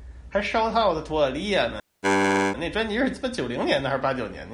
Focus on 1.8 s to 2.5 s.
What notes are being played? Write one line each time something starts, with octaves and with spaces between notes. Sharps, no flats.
G2